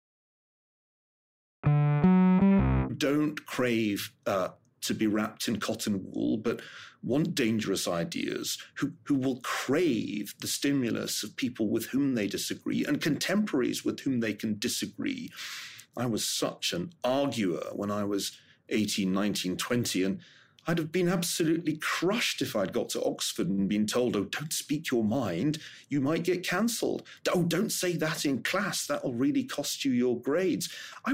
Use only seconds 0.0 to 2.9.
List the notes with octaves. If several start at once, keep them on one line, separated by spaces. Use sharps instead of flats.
D3
F#3
G3
C2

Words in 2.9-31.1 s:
don't crave uh, to be wrapped in cotton wool, but want dangerous ideas, who, who will crave the stimulus of people with whom they disagree and contemporaries with whom they can disagree. I was such an arguer when I was 18, 19, 20, and I'd have been absolutely crushed if I'd got to Oxford and been told, oh, don't speak your mind, you might get cancelled. Oh, don't say that in class, that'll really cost you your grades. I